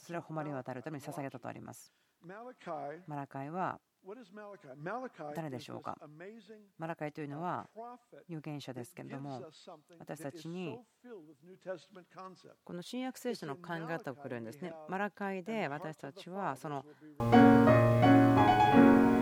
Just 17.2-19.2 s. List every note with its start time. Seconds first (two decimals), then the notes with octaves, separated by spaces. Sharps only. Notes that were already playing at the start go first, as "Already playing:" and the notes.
Already playing: A#2 G#5
17.32 A#3 C#4 F#5
17.67 A#2 D#5
18.02 F#3 C#4 F#5
18.36 G#2 G#5
18.48 F#5
18.60 G#5
18.72 F#3 A#3 C#4